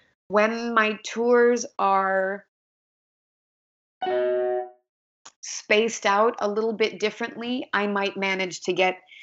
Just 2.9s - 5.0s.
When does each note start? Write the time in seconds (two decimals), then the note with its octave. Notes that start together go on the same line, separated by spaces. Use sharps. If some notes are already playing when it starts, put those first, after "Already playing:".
4.02 F#5
4.06 F#4
4.10 D#5